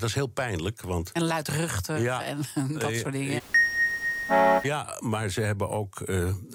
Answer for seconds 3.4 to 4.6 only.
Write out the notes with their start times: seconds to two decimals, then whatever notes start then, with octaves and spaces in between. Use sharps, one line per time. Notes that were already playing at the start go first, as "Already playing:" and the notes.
3.54 A#6
4.30 F#3 A3 C#4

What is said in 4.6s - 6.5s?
Ja, maar ze hebben ook de,